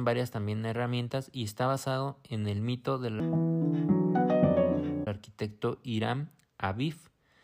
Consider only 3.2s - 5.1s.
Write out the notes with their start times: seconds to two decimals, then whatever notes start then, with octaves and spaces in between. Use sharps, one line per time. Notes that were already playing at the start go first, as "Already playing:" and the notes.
Already playing: E3 B3
3.33 E3
3.61 D3
3.89 F#3
4.15 B3 F#5
4.30 D#5
4.43 F2 D5
4.57 C#5
4.71 D3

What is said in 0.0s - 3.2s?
varias también herramientas y está basado en el mito del